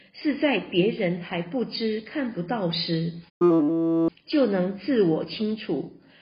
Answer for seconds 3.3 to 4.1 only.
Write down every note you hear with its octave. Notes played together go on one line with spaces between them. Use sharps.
F3
E3
D3
E3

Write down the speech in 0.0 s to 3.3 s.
是在别人还不知、看不到时，